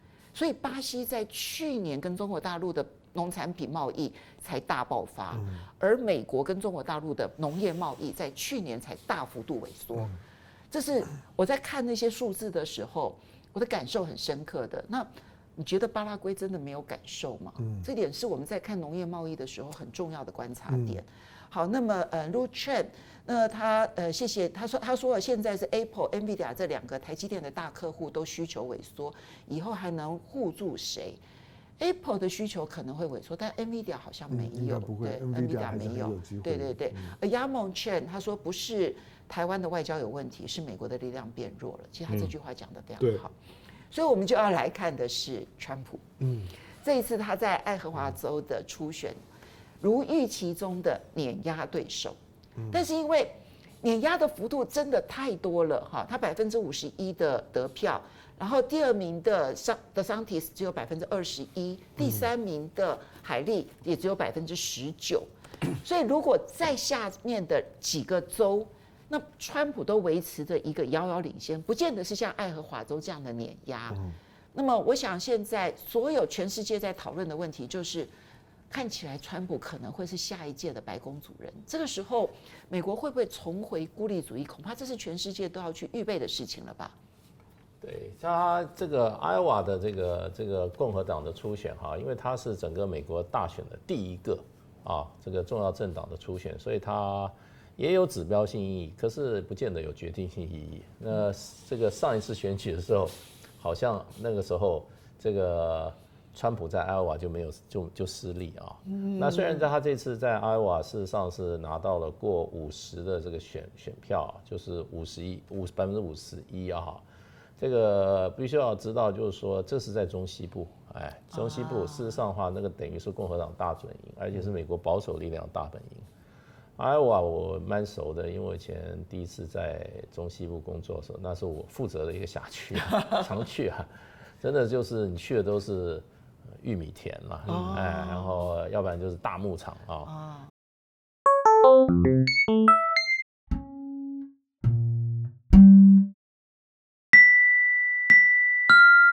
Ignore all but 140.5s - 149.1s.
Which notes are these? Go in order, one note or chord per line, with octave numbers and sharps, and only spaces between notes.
C#5
A4
C4
F2
C3
C#7
A3
E5
C7
C#4
A#2
G3
B6
B6
F6